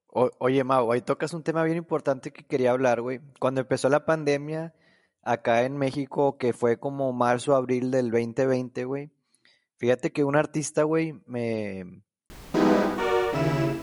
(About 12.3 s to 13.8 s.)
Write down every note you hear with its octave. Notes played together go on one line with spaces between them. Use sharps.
F3 G3 G#3 B3 D#4 E4
F#4 A#4 D5
D#2 C#3 E4 E7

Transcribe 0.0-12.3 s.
O- oye, Mau, ahí tocas un tema bien importante que quería hablar, güey. Cuando empezó la pandemia acá en México, que fue como marzo, abril del 2020, güey. Fíjate que un artista, güey, me,